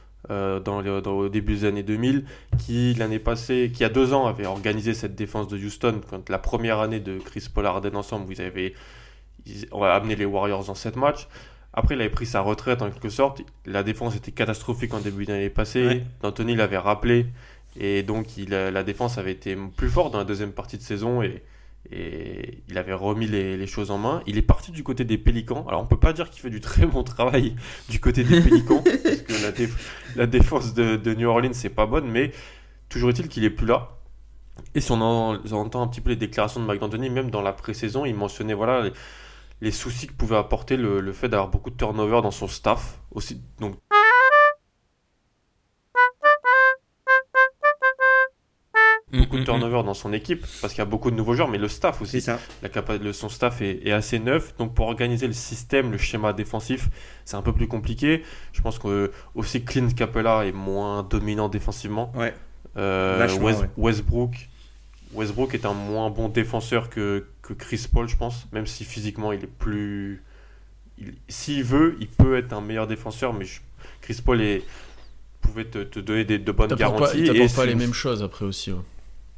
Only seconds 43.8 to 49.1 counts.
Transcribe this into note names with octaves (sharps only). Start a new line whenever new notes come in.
G#4
A4
B4
C5
D5
B4
D5
B4
C5
C5
C5
D5
C5
C5
A4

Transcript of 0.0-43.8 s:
euh, dans, dans, au début des années 2000, qui l'année passée, qui a deux ans avait organisé cette défense de Houston, quand la première année de Chris Paul Harden ensemble, vous avez amener les Warriors dans sept matchs. Après, il avait pris sa retraite en quelque sorte. La défense était catastrophique en début d'année passée. D'Anthony l'avait rappelé. Et donc, il, la défense avait été plus forte dans la deuxième partie de saison. Et, et il avait remis les, choses en main. Il est parti du côté des Pélicans. Alors, on peut pas dire qu'il fait du très bon travail du côté des Pélicans. parce que la, défense de, New Orleans, c'est pas bonne. Mais toujours est-il qu'il est plus là. Et si on, entend un petit peu les déclarations de Mike D'Antoni, même dans la pré-saison, il mentionnait voilà, les soucis que pouvait apporter le, fait d'avoir beaucoup de turnover dans son staff, aussi, donc